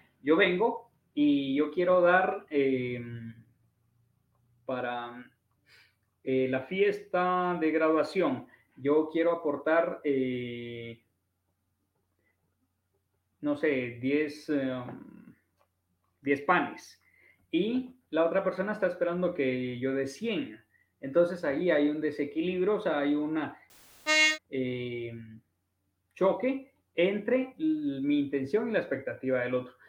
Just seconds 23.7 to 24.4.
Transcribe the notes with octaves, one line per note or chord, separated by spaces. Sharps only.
D#4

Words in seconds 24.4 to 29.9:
Em, choque entre mi intención y la expectativa del otro.